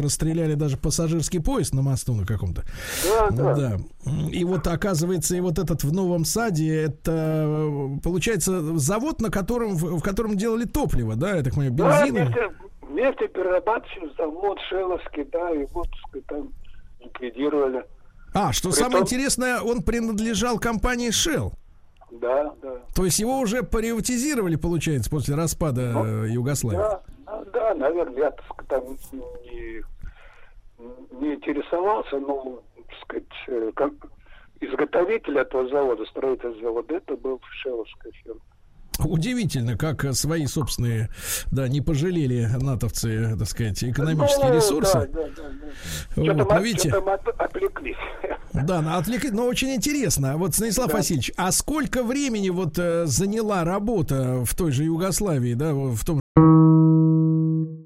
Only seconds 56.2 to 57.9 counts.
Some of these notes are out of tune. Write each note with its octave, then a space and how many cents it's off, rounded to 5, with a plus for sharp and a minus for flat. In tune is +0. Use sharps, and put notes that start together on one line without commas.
D#3 +45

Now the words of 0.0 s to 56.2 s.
расстреляли даже пассажирский поезд на мосту на каком-то. Да, да. да. И вот оказывается, и вот этот в Новом Саде, это получается завод, на котором, в котором делали топливо, да, я так понимаю, бензин. Да, нефтеперерабатывающий завод Шеловский, да, и вот там ликвидировали. А, что Притом... самое интересное, он принадлежал компании Shell. Да, да. То есть его уже приватизировали, получается, после распада ну, Югославии? Да, да, наверное, я так там не, не интересовался, но, так сказать, э, как, изготовитель этого завода, строительный завод, это был Шеловская фирма. Удивительно, как свои собственные, да, не пожалели натовцы, так сказать, экономические ну, ресурсы. Да, да, да, да. Вот, но видите, отвлеклись. Да, отвлеклись, но очень интересно. Вот, Станислав да. Васильевич, а сколько времени вот э, заняла работа в той же Югославии, да, в том